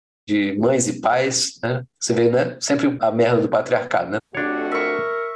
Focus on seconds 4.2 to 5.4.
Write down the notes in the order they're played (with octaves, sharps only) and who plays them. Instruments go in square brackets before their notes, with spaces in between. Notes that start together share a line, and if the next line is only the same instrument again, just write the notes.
[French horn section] F2 A3 F#4 [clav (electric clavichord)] D4 C#5 [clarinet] G4
[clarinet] A#4 [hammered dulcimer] E5 C#6